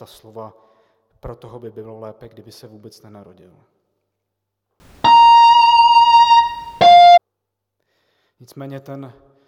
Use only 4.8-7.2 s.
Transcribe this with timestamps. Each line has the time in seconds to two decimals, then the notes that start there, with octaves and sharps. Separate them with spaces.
5.05 A#5
6.82 F5